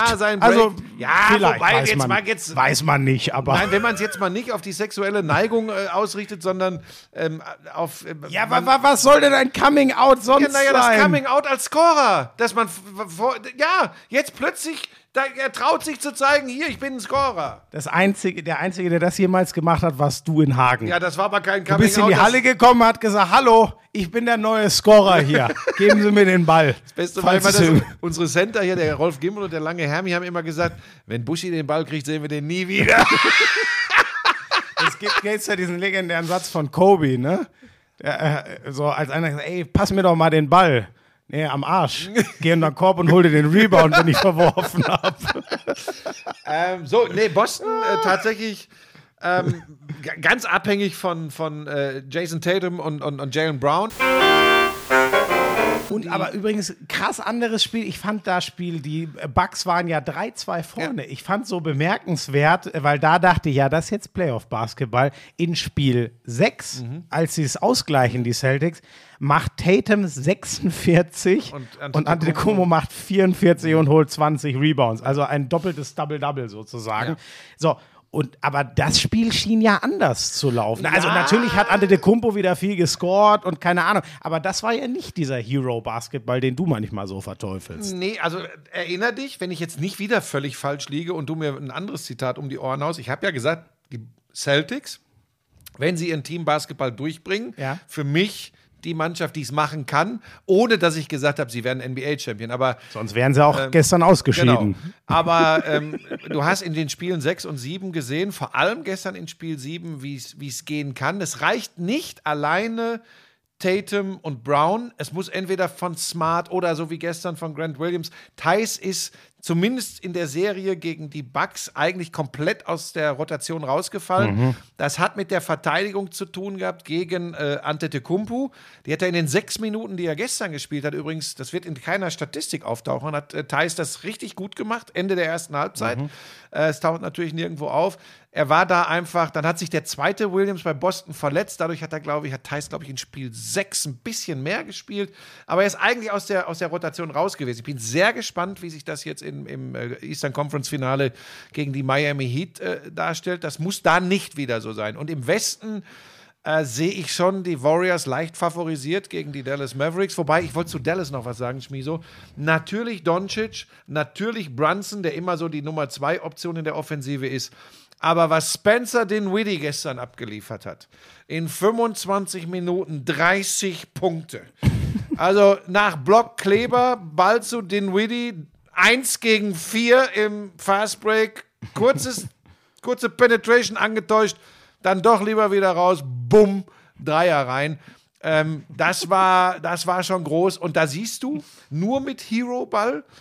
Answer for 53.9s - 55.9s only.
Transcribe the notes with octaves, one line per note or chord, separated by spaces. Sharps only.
F#3 C4
D#2 D#3 F4 G4
C3
G2 G3 G#3 C#5
A#2 D3 F3 F#3 C4
D#2 G#2 C#3 A3 A#3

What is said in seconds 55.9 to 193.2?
Und aber übrigens, krass anderes Spiel. Ich fand das Spiel, die Bucks waren ja 3-2 vorne. Ich fand so bemerkenswert, weil da dachte ich, ja, das ist jetzt Playoff-Basketball. In Spiel 6, Mhm. als sie es ausgleichen, die Celtics, macht Tatum 46 Und und, Antetokounmpo- macht 44 und holt 20 Rebounds. Also ein doppeltes Double-Double sozusagen. Ja. So. Und, aber das Spiel schien ja anders zu laufen. Also Ja. natürlich hat Antetokounmpo wieder viel gescored und keine Ahnung. Aber das war ja nicht dieser Hero-Basketball, den du manchmal so verteufelst. Nee, also äh, erinner dich, wenn ich jetzt nicht wieder völlig falsch liege und du mir ein anderes Zitat um die Ohren haust. Ich habe ja gesagt, die Celtics, wenn sie ihren Team-Basketball durchbringen, Ja. für mich die Mannschaft, die es machen kann, ohne dass ich gesagt habe, sie werden NBA-Champion. Aber Sonst wären sie auch gestern ausgeschieden. Genau. Aber ähm, du hast in den Spielen 6 und 7 gesehen, vor allem gestern in Spiel 7, wie es gehen kann. Es reicht nicht alleine Tatum und Brown. Es muss entweder von Smart oder so wie gestern von Grant Williams. Thais ist zumindest in der Serie gegen die Bucks eigentlich komplett aus der Rotation rausgefallen. Das hat mit der Verteidigung zu tun gehabt gegen äh, Antetokounmpo. Die hat er in den sechs Minuten, die er gestern gespielt hat, übrigens, das wird in keiner Statistik auftauchen, hat äh, Thais das richtig gut gemacht, Ende der ersten Halbzeit. Äh, es taucht natürlich nirgendwo auf. Er war da einfach, dann hat sich der zweite Williams bei Boston verletzt. Dadurch hat er, glaube ich, hat Thais, glaube ich, in Spiel 6 ein bisschen mehr gespielt. Aber er ist eigentlich aus der, aus der Rotation raus gewesen. Ich bin sehr gespannt, wie sich das jetzt in, im äh, Eastern Conference Finale gegen die Miami Heat äh, darstellt. Das muss da nicht wieder so sein. Und im Westen äh, sehe ich schon die Warriors leicht favorisiert gegen die Dallas Mavericks. Wobei, ich wollte zu Dallas noch was sagen, Schmiso. Natürlich Doncic, natürlich Brunson, der immer so die Nummer zwei Option in der Offensive ist. Aber was Spencer Dinwiddie gestern abgeliefert hat, in 25 Minuten 30 Punkte. Also nach Block Kleber, Ball zu Dinwiddie, 1 gegen 4 im Fastbreak, kurzes, kurze Penetration angetäuscht, dann doch lieber wieder raus, bumm, Dreier rein. Ähm, das, war, das war schon groß. Und da siehst du, nur mit Hero-Ball